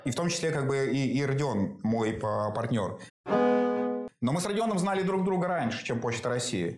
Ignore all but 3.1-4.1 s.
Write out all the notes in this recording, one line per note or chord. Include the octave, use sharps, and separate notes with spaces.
G#3 B3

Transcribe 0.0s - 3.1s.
И в том числе как бы и, и Родион, мой партнер.